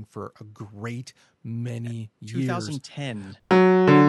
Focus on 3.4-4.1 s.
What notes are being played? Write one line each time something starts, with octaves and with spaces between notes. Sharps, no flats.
F#3
D3